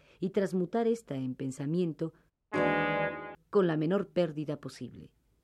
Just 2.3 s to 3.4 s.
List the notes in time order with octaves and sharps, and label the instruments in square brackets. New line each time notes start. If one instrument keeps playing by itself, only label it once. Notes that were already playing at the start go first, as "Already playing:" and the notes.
[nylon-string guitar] D#2 E3 C5 [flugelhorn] G#3 [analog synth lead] D4 [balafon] F#4 D5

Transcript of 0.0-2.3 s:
y transmutar ésta en pensamiento